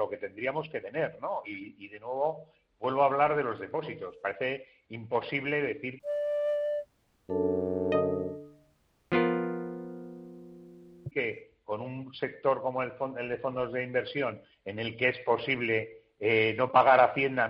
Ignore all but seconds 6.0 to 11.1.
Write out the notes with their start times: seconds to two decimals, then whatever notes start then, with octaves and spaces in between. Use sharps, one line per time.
6.05 D5
7.30 F#2 D4 A4 A5
7.92 D3 D#5
9.12 F3 B3 F4 A#4